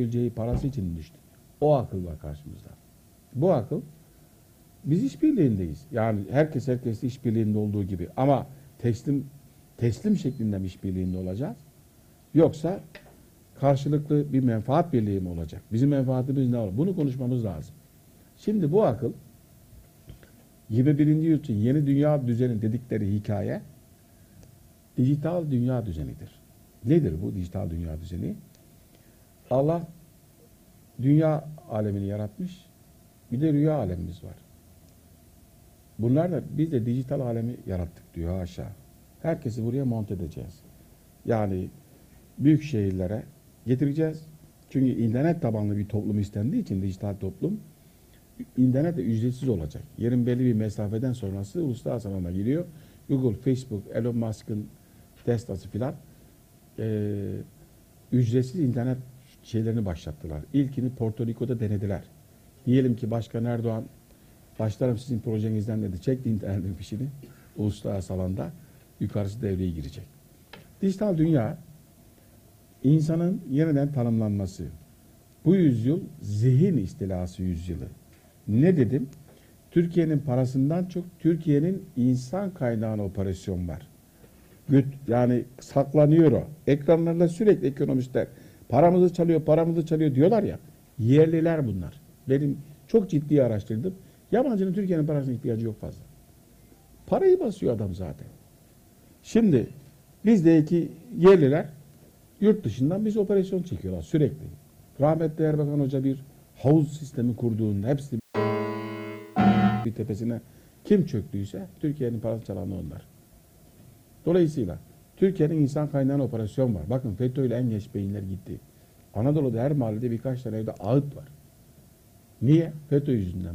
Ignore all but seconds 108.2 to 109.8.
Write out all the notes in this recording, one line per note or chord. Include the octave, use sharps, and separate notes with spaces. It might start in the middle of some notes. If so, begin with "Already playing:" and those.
A2 G#3
D#2 A#2 D3 G3 G#3 F#5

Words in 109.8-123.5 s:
bir tepesine kim çöktüyse Türkiye'nin parası çalanı onlar. Dolayısıyla Türkiye'nin insan kaynağına operasyon var. Bakın FETÖ ile en genç beyinler gitti. Anadolu'da her mahallede birkaç tane evde ağıt var. Niye? FETÖ yüzünden.